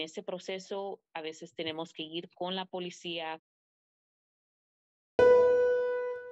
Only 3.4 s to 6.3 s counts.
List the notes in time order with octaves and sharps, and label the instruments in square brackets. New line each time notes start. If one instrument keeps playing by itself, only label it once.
[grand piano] B4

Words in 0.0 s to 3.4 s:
ese proceso, a veces tenemos que ir con la policía,